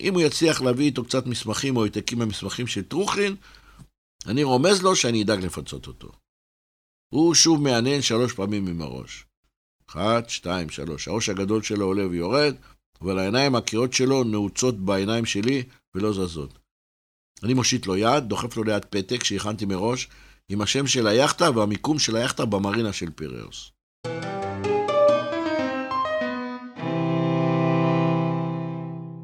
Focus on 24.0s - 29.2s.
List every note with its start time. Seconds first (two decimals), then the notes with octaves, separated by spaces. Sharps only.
24.05 E3
24.22 G3
24.42 G2
24.64 G#4
24.88 D5
25.08 D#4
25.32 E4
25.46 D#4
25.59 C4
25.91 C6
26.05 D#5
26.21 B3
26.77 C3 E3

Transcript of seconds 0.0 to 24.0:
אם הוא יצליח להביא איתו קצת מסמכים או העתקים מהמסמכים של טרוכין, אני רומז לו שאני אדאג לפצות אותו. הוא שוב מעניין שלוש פעמים עם הראש. אחת, שתיים, שלוש. הראש הגדול שלו עולה ויורד, אבל העיניים הקריאות שלו נעוצות בעיניים שלי ולא זזות. אני מושיט לו יד, דוחף לו ליד פתק שהכנתי מראש, עם השם של היאכטה והמיקום של היאכטה במרינה של פיראוס.